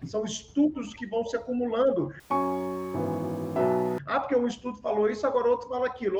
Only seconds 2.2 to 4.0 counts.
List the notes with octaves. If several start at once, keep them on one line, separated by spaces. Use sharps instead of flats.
F#2 F#3 C#4 G#5 C#6
G#1 F#2 E3 B3
B1 B2 F#3 B3 E5